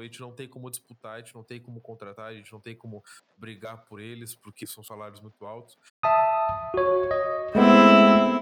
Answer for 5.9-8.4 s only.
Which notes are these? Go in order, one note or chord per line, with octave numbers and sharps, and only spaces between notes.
E5 A5 D#6
F#4 C#5
D#5
G#3 A3 B3 C4 E4